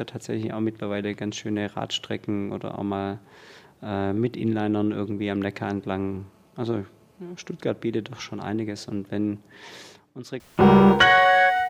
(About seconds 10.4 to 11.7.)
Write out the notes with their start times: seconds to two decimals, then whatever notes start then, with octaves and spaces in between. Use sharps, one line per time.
10.59 C#2 G3 F#4 A#4
11.00 C#5 F#5 F#6 A#6 F#7